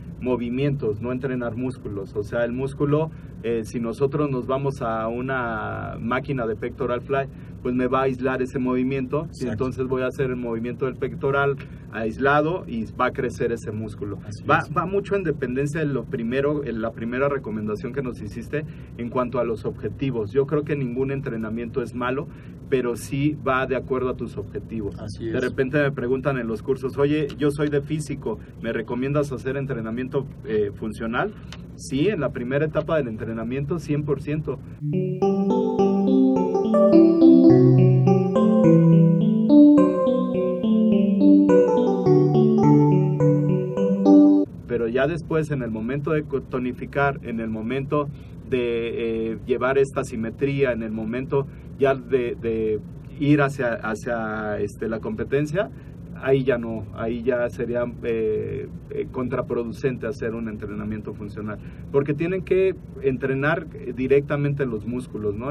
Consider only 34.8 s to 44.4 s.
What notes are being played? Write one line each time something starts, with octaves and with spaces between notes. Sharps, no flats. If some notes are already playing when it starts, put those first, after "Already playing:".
Already playing: D3
F#3
G3 G4
B3 A4
G3 G4
C4
F#3 A4
G4
A3
D5
F#3 E4
C4 E4
E4
C3 F#4
F#3
F#3 G4
A3 C5
E3 B4
G3
A3
D4
F#3 C5
B3
F#3
A3
G3
D4
F#3 B4
A4
B3
G4
D3 F#4
A3 F#4
G4
D3 A4
F#3
D3 B4
F#3
G3 B4
D4 G4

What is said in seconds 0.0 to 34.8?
movimientos, no entrenar músculos. O sea, el músculo, eh, si nosotros nos vamos a una máquina de pectoral fly, pues me va a aislar ese movimiento y entonces voy a hacer el movimiento del pectoral aislado y va a crecer ese músculo. Va, mucho en dependencia de lo primero, en la primera recomendación que nos hiciste en cuanto a los objetivos. Yo creo que ningún entrenamiento es malo, pero sí va de acuerdo a tus objetivos. Así es. De repente me preguntan en los cursos, oye, yo soy de físico, ¿me recomiendas hacer entrenamiento eh, funcional? Sí, en la primera etapa del entrenamiento 100%,